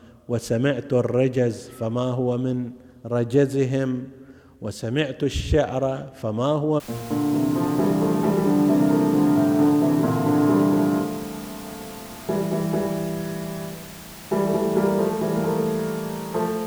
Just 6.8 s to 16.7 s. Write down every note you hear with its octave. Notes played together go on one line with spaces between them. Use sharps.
A#2
A#2 D3
C3 E3
D3 F3
F3
E3 G3
F3 A3
A3
E3 G3
G3
D3 F3
C3 E3
A#3
F3 A3
D3 F3
A2
D3 F3
C3 E3
C3
A#2 D3
D3 F3
E3 G3
F3 A3
E3 G3
E3 G3
E3 G3
E3 G3
A3
E3 G3
G3 A#3
F3 A3
E3 G3
A#3
F3 A3
F3 A3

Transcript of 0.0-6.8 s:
وسمعت الرجز فما هو من رجزهم؟ وسمعت الشعر فما هو